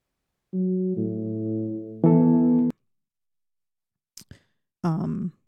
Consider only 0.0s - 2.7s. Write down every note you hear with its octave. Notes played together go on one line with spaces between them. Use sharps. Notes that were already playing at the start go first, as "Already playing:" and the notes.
F#3
A2
E3 B3 A4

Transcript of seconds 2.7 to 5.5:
Um.